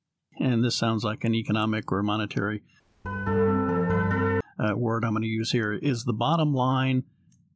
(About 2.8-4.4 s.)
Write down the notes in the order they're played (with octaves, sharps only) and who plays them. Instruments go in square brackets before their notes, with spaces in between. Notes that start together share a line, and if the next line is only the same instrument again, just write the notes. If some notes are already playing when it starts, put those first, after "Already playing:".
[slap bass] G2 [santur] B4
[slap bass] G2 [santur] A4
[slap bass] C4
[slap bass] F3 [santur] A4
[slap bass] G2 [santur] B4
[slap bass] C4 [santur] A4